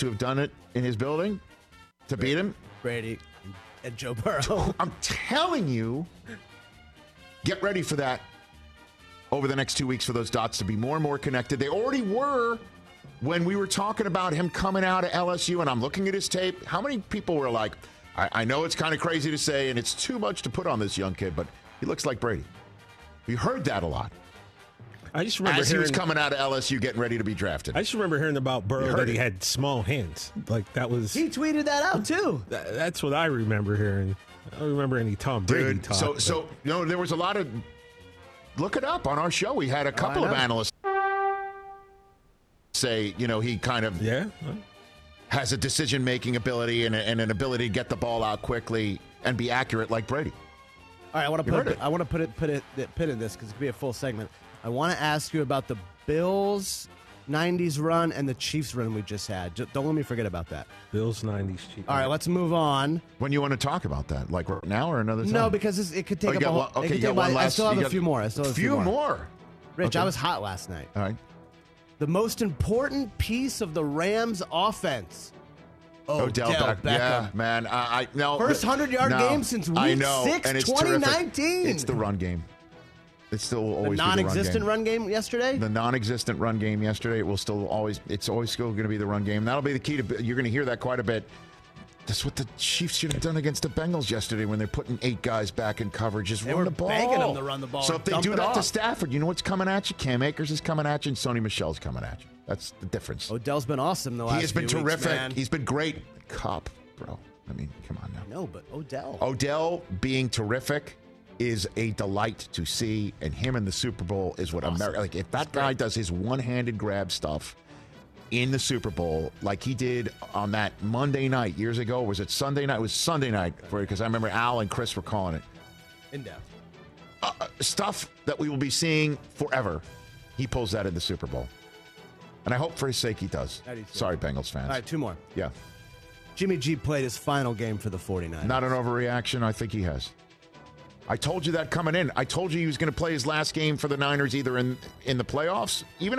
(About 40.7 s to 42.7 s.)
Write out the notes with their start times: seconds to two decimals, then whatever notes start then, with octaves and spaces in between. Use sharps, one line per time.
40.85 G4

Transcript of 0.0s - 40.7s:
to have done it in his building to beat him, Brady and Joe Burrow. I'm telling you, Get ready for that over the next two weeks for those dots to be more and more connected. They already were when we were talking about him coming out of LSU, and I'm looking at his tape. How many people were like, I, I know it's kind of crazy to say, and it's too much to put on this young kid, but he looks like Brady. You heard that a lot. I just remember As he was coming out of LSU getting ready to be drafted. I just remember hearing about You Burrow heard that he it. had small hands. Like that was He tweeted that out too. That- That's what I remember hearing. I don't remember any Tom Brady Dude, talk. so but- so you know there was a lot of look it up on our show. We had a oh, couple of analysts